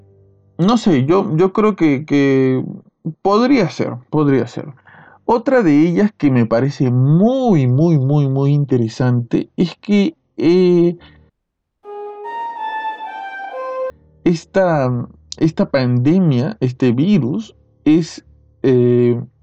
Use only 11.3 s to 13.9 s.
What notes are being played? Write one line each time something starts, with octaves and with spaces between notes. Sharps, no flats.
G#4
A#5
A5
G5
C5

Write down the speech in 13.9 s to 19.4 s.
esta esta pandemia, este virus, es eh,